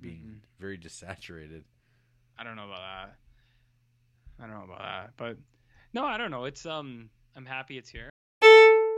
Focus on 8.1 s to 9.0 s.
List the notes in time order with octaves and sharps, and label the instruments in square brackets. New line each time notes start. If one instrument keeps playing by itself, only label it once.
[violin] A4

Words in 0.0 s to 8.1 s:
being Mm-hmm. very desaturated. I don't know about that. I don't know about that, but no, I don't know. It's um, I'm happy it's here.